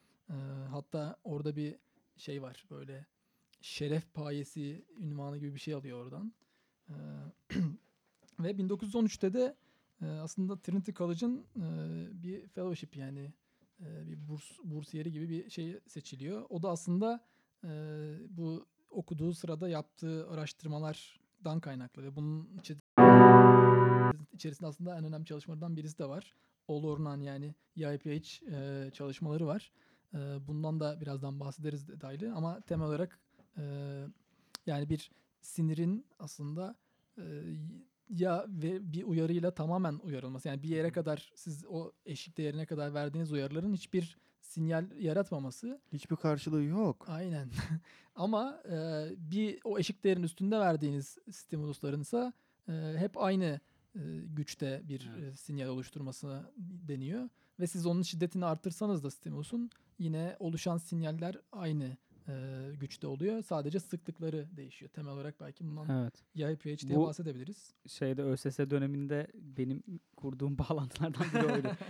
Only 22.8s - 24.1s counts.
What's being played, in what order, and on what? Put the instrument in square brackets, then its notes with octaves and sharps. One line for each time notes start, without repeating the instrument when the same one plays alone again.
[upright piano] B2 G3 B3 F#4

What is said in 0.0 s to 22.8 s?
E, hatta orada bir şey var böyle şeref payesi ünvanı gibi bir şey alıyor oradan. Ee, ve 1913'te de e, aslında Trinity College'ın e, bir fellowship yani e, bir burs bursiyeri gibi bir şey seçiliyor. O da aslında bu okuduğu sırada yaptığı araştırmalardan kaynaklı ve bunun